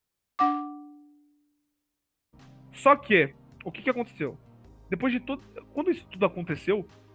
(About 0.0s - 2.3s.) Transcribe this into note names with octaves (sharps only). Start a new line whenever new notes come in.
D4 F#5 D6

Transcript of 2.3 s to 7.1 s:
Só que, o que que aconteceu? Depois de tudo. Quando isso tudo aconteceu,